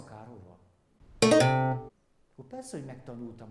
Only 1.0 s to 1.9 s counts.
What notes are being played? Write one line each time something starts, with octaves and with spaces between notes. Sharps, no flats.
A3
D#4
C3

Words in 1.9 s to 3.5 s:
Akkor persze, hogy megtanultam